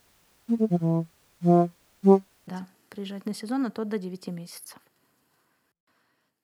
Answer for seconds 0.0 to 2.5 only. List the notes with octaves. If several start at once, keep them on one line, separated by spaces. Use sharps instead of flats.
A#3
A3
F3
E3
F3
G3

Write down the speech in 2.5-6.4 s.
Да, да, да. Приезжать на сезон, то до 9 месяцев.